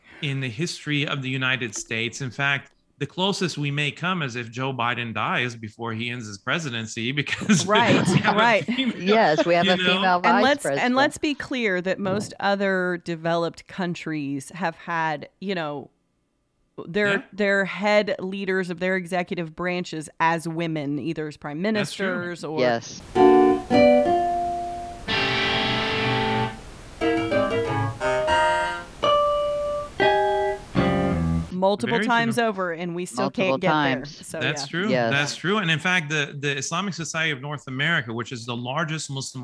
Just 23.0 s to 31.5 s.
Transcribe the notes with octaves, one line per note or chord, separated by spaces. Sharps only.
D3 A#3 F#4
B3 A#4 D5
F4
A3 G4
E4 F4 A#4
A#4
G#3 C4 D5
E4 A#4
A2 C#3
C3 D#5
F3 A#5
D5
G4 D#5 G#5
C#2 F#2 F3 G3 C4
E2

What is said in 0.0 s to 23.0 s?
in the history of the United States. In fact, the closest we may come is if Joe Biden dies before he ends his presidency, because Right, we have a right. female- yes, we have a know? female vice and let's president. and let's be clear that most other developed countries have had you know their Yeah. their head leaders of their executive branches as women either as prime ministers or Yes.